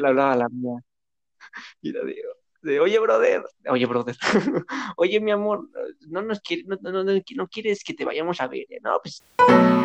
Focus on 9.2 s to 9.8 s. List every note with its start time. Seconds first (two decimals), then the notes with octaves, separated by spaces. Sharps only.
9.39 B4
9.48 B2 F#3 A3 A4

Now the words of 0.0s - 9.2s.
le hablaba a la mía. Y de, de, oye, brother, oye, brother, oye, mi amor, no nos quiere, no, no, no, no quieres que te vayamos a ver. No, pues